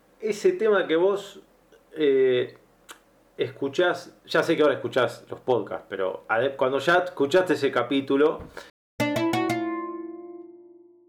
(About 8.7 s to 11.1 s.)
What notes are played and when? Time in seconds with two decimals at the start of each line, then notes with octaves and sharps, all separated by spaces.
9.00 D4
9.16 E4
9.33 F#4
9.50 F4